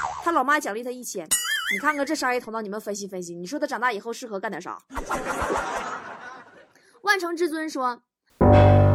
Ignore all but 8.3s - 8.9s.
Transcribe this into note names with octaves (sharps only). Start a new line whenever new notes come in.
G1